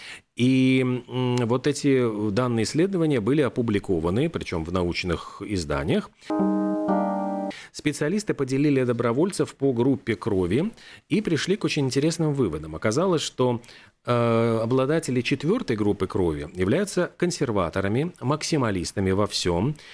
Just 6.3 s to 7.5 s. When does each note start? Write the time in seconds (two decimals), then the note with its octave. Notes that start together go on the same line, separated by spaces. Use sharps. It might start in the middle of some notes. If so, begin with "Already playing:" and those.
Already playing: D#3 G#3 D#4
6.39 G3
6.88 G3 A#3 D4 G4